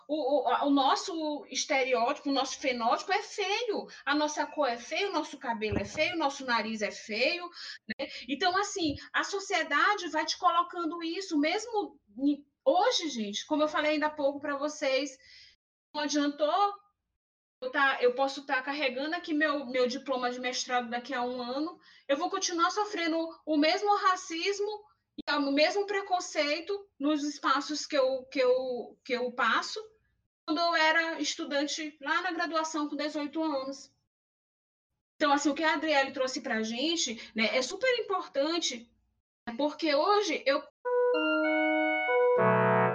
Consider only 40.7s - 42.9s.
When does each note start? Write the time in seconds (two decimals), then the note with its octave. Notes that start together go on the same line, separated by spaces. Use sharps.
40.85 B4
41.14 D#4 F6
41.44 F#5
42.08 B4
42.37 B2 F#3 A3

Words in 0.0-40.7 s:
o, o, o, nosso estereótipo, o nosso fenótipo é feio. A nossa cor é feia, o nosso cabelo é feio, o nosso nariz é feio. Né? Então, assim, a sociedade vai te colocando isso, mesmo hoje, gente, como eu falei ainda há pouco para vocês, não adiantou eu, tá, eu posso estar tá carregando aqui meu, meu diploma de mestrado daqui a um ano, eu vou continuar sofrendo o mesmo racismo e o mesmo preconceito nos espaços que eu, que eu, que eu passo quando eu era estudante lá na graduação com 18 anos. Então, assim, o que a Adriele trouxe para a gente né, é super importante, porque hoje eu,